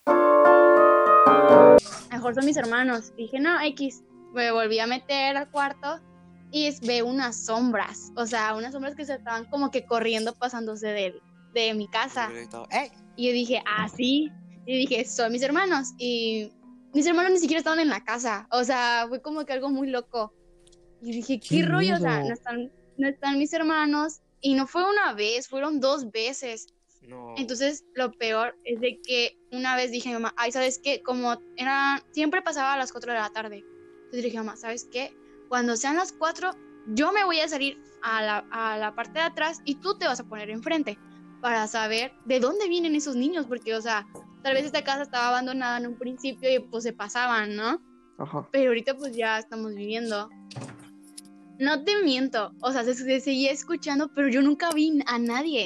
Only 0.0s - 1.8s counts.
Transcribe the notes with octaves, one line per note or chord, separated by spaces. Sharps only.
D4 F4 A4 C#5
F4 A5
D#5
D#5
C#3 D4 G5 C6
B2 D3 F#3